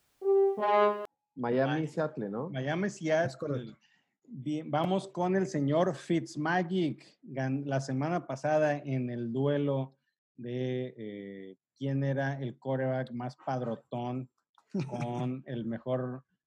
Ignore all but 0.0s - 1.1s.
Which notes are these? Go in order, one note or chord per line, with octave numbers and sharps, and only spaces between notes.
G4
G#3